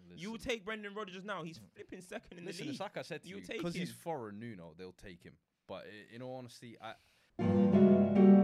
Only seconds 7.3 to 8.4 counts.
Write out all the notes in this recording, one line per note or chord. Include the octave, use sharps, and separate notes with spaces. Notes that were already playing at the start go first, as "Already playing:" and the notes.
G2 A#2 D3 F3 A#3 F4
C#3 G3 G#3 F4 F#4 E5
G3 A#3 F#4 G4 A4 F#5